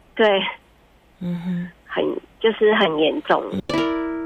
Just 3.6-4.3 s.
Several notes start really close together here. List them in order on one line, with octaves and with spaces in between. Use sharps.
D5 E4 A#4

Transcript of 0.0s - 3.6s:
对，嗯哼。很就是很严重